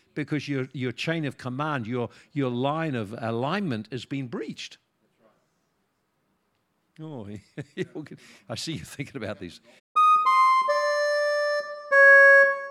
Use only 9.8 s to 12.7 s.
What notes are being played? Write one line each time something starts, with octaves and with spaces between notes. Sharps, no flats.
D#6
C6
D5
C#5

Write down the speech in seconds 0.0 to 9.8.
because your, your chain of command, your, your line of alignment has been breached. Oh, I see you thinking about these.